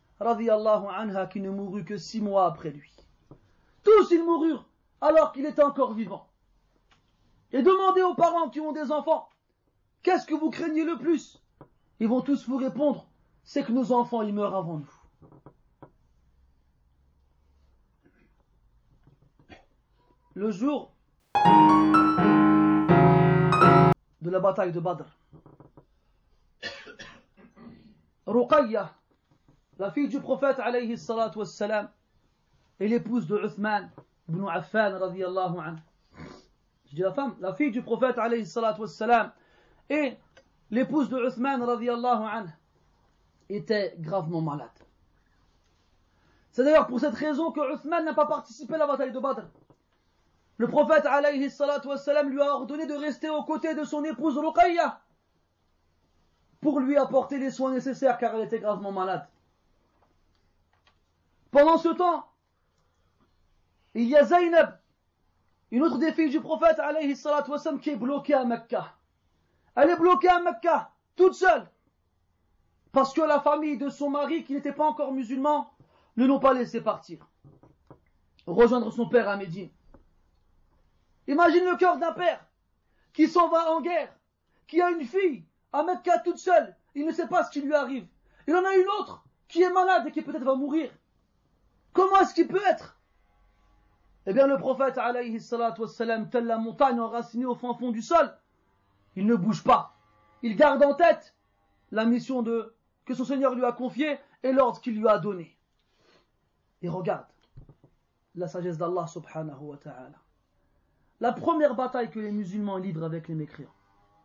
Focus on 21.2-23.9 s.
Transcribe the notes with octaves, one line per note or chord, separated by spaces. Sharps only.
G#5
D#2 D#3 G#3 A#5
C#6
E6
D#2 D#3 G#3
E2 C#3 F#3
D#6
E2 C#3 F#3 E6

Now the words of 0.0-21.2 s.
radiallahu anha, qui ne mourut que six mois après lui. Tous ils moururent alors qu'il était encore vivant. Et demandez aux parents qui ont des enfants, qu'est-ce que vous craignez le plus? Ils vont tous vous répondre, c'est que nos enfants ils meurent avant nous. le jour